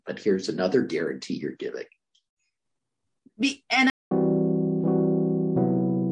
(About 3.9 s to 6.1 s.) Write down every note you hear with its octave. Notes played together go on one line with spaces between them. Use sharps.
E3 G3 C4 F#4
E3 G3 C4 F#4
C3 F#3 B3 E4